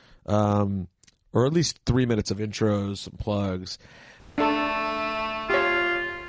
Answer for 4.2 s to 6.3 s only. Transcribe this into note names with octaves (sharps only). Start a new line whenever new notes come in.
A3 D4 A4
F4 G4 C#5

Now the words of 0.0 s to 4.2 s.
um, or at least three minutes of intros and plugs.